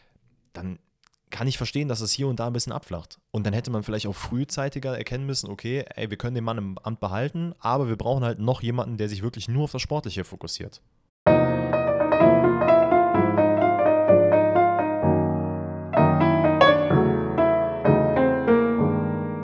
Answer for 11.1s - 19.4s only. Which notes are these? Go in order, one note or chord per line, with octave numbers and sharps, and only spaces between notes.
E2 C3 F3 A#3 D#4 D#5
D#5
D5
D#4 D#5
D#5
E2 C3 F3 A#3 E4 E5
F4 F5
D#5
E4 E5
E5
F4 F5
G#2 F3 G#3 E4 E5
D#4 D#5
E5
F4 F5
D5
D#4 D#5
G#2 F3 G#3 D4 D5
D#4 D#5
F4 F5
D#4 D#5
F#2 D#3 F#3 A#3
E5
F#2 D#3 F#3 A#3 D#4 D#5
E4 E5
D#4 D#5
C#5
D4 D5
E2 C#3 F#3 A3
E4 E5
E2 C#3 F#3 A3 D#4 D#5
C4 C5
A#3 A#4
G2 D#3 G#3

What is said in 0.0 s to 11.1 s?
dann kann ich verstehen, dass es hier und da ein bisschen abflacht. Und dann hätte man vielleicht auch frühzeitiger erkennen müssen, okay, ey, wir können den Mann im Amt behalten, aber wir brauchen halt noch jemanden, der sich wirklich nur auf das Sportliche fokussiert.